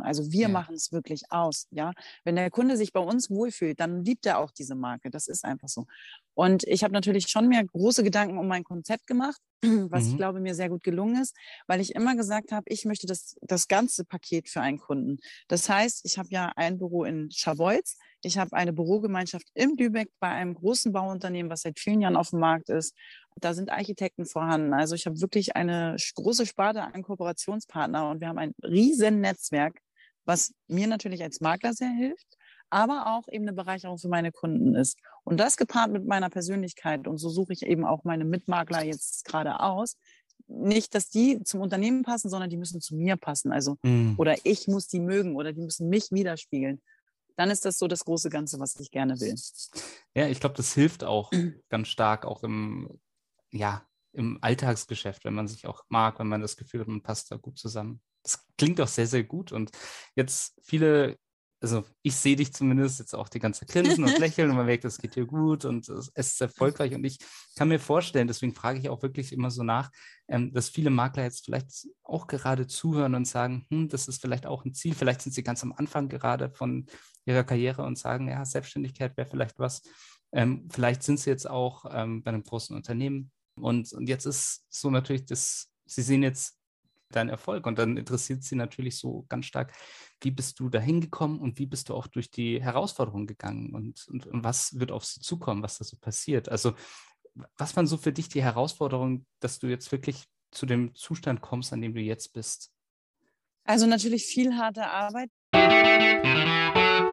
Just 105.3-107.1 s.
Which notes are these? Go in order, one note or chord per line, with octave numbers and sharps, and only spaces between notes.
F#3 E4 G4
A3
A3
A3
C3
D#3
E3
F#3 F#4 A4